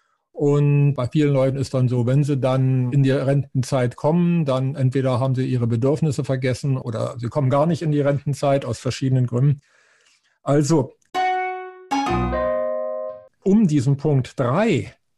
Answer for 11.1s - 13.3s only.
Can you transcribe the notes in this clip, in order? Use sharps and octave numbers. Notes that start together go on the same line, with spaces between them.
F#4 F#5
C#4 G#5
B1 B3 F4 D#6
C5 D#5